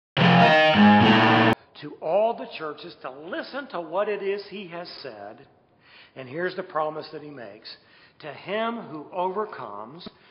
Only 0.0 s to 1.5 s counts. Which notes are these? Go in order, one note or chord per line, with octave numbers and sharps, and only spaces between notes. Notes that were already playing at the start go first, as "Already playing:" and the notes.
C3 F3
A#4 D#5
G#2
A#2 A3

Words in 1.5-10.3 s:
to all the churches to listen to what it is He has said. And here's the promise that He makes To him who overcomes,